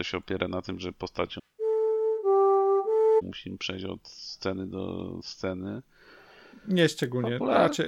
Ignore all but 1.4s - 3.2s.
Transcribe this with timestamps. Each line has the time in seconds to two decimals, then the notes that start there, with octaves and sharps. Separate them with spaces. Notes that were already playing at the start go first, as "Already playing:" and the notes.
1.60 A4
2.23 G4
2.85 A4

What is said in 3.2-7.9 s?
musimy przejść od sceny do sceny. Nie szczególnie, raczej,